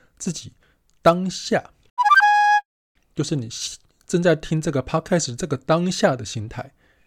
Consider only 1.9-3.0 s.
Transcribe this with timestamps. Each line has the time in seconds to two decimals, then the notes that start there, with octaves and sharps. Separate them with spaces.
1.98 B5
2.04 G#5
2.10 D6
2.16 G6
2.21 G#5